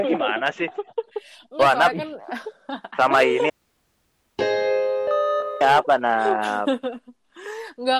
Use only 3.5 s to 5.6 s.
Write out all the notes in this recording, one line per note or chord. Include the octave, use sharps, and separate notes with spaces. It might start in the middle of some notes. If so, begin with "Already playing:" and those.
G#4 C5 D#5
D5 D#6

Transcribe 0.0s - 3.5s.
gimana sih? Enggak, Wah, Nap- kan Sama ini